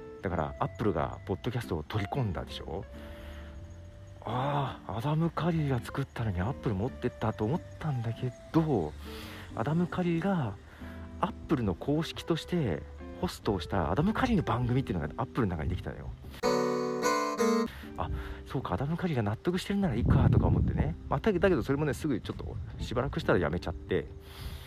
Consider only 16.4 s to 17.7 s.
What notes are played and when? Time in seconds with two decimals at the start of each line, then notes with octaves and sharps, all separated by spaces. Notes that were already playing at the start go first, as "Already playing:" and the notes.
16.43 D3 F#3 B3
17.02 D3 A3 B4 C5
17.38 G#3 A#3 A4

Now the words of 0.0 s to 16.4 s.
だからアップルがポッドキャストを取り込んだでしょ？ああアダム・カリーが作ったのにアップル持ってったと思ったんだけどアダム・カリーがアップルの公式としてホストをしたアダム・カリーの番組っていうのがアップルの中にできたのよ。